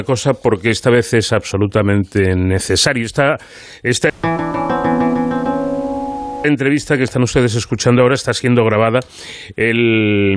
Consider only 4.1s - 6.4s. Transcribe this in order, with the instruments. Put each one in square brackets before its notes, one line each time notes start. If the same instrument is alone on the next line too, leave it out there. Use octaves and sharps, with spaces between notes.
[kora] E3 [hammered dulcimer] E4
[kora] E3 [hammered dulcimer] D4
[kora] E3 [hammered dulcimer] C#4
[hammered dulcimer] B3 [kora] C4
[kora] E3 [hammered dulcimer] C#4
[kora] E3
E3
C4
[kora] C4 [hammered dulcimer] C#4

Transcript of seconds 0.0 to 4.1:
cosa porque esta vez es absolutamente necesario. Esta, esta